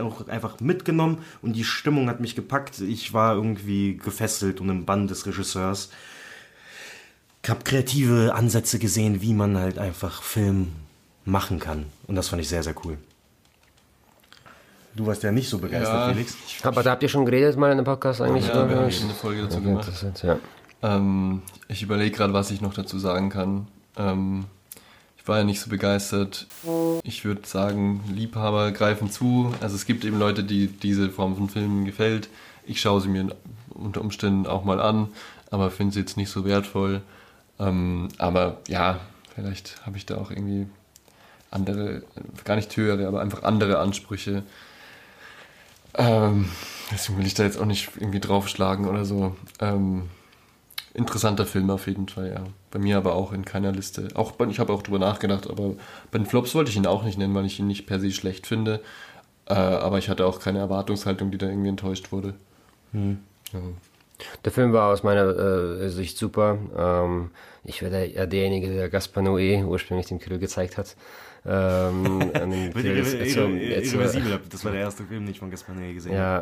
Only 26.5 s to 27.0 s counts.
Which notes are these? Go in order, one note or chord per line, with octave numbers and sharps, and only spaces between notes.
E3